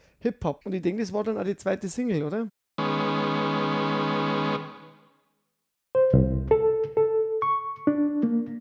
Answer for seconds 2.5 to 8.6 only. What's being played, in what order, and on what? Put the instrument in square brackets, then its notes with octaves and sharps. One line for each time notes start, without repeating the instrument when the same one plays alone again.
[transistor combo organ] D#3 G#3 B3 C#4
[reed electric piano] C5
C2
A4
A4
C#6
D4
A#3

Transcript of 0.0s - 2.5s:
Hip-Hop. Und ich denke, das war dann auch die zweite Single, oder?